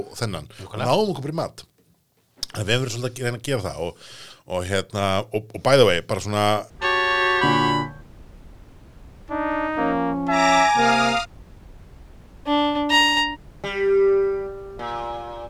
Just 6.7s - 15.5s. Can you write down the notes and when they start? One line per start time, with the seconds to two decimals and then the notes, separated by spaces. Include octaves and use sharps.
6.82 F#4 G4 C#5 A5
7.41 A#2 D3 B5 G6
9.30 D4 D#4
9.77 F3 A#3 C#4
10.29 E5 G#5 A#5 D6 A#6
10.76 C3 A#3 A#4 F5 D#6 F6
12.47 D4
12.91 A#5
13.64 G3
14.79 A#2